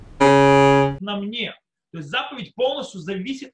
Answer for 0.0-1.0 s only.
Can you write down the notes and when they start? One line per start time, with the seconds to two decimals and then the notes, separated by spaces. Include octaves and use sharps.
0.21 C#3